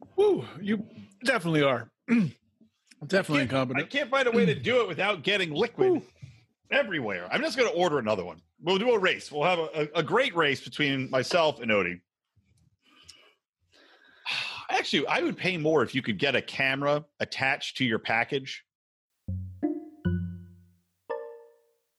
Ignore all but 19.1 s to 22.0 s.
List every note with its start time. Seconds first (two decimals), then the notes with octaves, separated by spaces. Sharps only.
19.28 F#2
19.63 D4 D#4 F4
20.05 F#2 F3 F#6
21.10 A#4 C5 D5 A5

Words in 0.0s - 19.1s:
Woo, you definitely are. Definitely I incompetent. I can't find a way to do it without getting liquid everywhere. I'm just going to order another one. We'll do a race. We'll have a, a, a great race between myself and Odie. Actually, I would pay more if you could get a camera attached to your package,